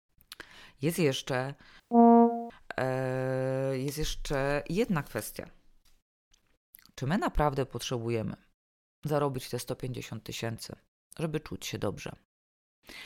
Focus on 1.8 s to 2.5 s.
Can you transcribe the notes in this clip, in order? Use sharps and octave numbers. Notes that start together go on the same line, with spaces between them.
A#3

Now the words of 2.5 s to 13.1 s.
e, jest jeszcze jedna kwestia. Czy my naprawdę potrzebujemy zarobić te 150 tysięcy, żeby czuć się dobrze?